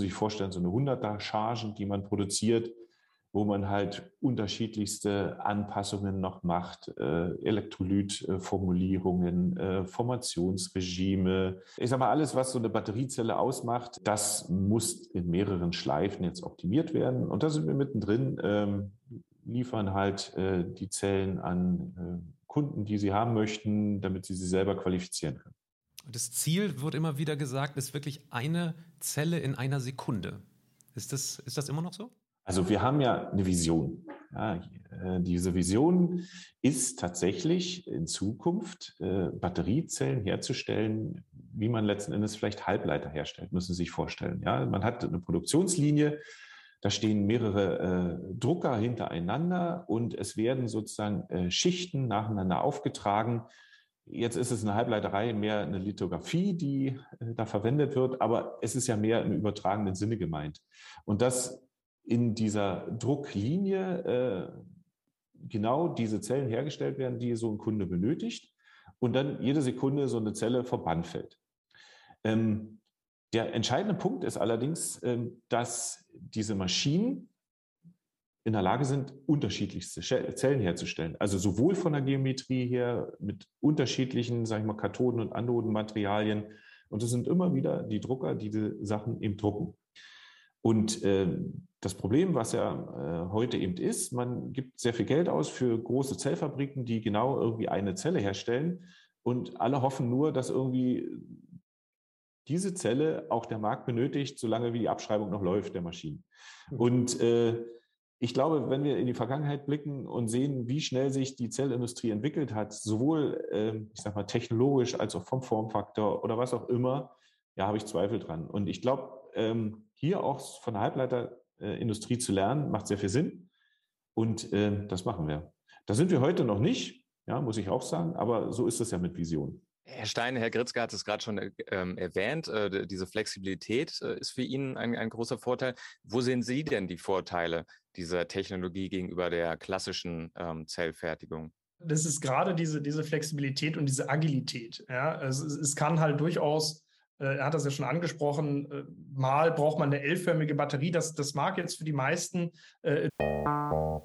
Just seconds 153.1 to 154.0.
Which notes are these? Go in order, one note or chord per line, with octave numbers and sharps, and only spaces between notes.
D2 D#5
D3
D#2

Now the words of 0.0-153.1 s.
Sie sich vorstellen, so eine 100er Chargen, die man produziert wo man halt unterschiedlichste Anpassungen noch macht, äh, Elektrolytformulierungen, äh, Formationsregime. Ich sag mal, alles, was so eine Batteriezelle ausmacht, das muss in mehreren Schleifen jetzt optimiert werden. Und da sind wir mittendrin, ähm, liefern halt äh, die Zellen an äh, Kunden, die sie haben möchten, damit sie sie selber qualifizieren können. Das Ziel, wird immer wieder gesagt, ist wirklich eine Zelle in einer Sekunde. Ist das, ist das immer noch so? Also wir haben ja eine Vision. Ja, äh, diese Vision ist tatsächlich in Zukunft äh, Batteriezellen herzustellen, wie man letzten Endes vielleicht Halbleiter herstellt, müssen Sie sich vorstellen. Ja, man hat eine Produktionslinie, da stehen mehrere äh, Drucker hintereinander und es werden sozusagen äh, Schichten nacheinander aufgetragen. Jetzt ist es eine Halbleiterei, mehr eine Lithografie, die äh, da verwendet wird, aber es ist ja mehr im übertragenen Sinne gemeint. Und dass in dieser Drucklinie äh, genau diese Zellen hergestellt werden, die so ein Kunde benötigt und dann jede Sekunde so eine Zelle vom Band fällt. Ähm, der entscheidende Punkt ist allerdings, ähm, dass diese Maschinen in der Lage sind, unterschiedlichste Zellen herzustellen. Also sowohl von der Geometrie her mit unterschiedlichen, sage ich mal, Kathoden- und Anodenmaterialien. Und es sind immer wieder die Drucker, die diese Sachen eben drucken. Und äh, das Problem, was ja äh, heute eben ist, man gibt sehr viel Geld aus für große Zellfabriken, die genau irgendwie eine Zelle herstellen. Und alle hoffen nur, dass irgendwie diese Zelle auch der Markt benötigt, solange wie die Abschreibung noch läuft der Maschinen. Mhm. Und äh, ich glaube, wenn wir in die Vergangenheit blicken und sehen, wie schnell sich die Zellindustrie entwickelt hat, sowohl, äh, ich sag mal, technologisch als auch vom Formfaktor oder was auch immer, ja, habe ich Zweifel dran. Und ich glaube, ähm, hier auch von der Halbleiterindustrie zu lernen, macht sehr viel Sinn. Und äh, das machen wir. Da sind wir heute noch nicht, ja, muss ich auch sagen, aber so ist es ja mit Vision. Herr Stein, Herr Gritzke hat es gerade schon ähm, erwähnt, äh, diese Flexibilität äh, ist für ihn ein, ein großer Vorteil. Wo sehen Sie denn die Vorteile dieser Technologie gegenüber der klassischen ähm, Zellfertigung? Das ist gerade diese, diese Flexibilität und diese Agilität. Ja? Also es, es kann halt durchaus äh, er hat das ja schon angesprochen, äh, mal braucht man eine L-förmige Batterie. Das, das mag jetzt für die meisten äh,